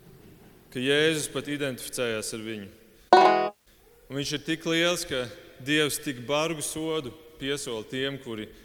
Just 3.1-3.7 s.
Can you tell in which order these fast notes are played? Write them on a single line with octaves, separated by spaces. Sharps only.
F#4 G3 E3 G#3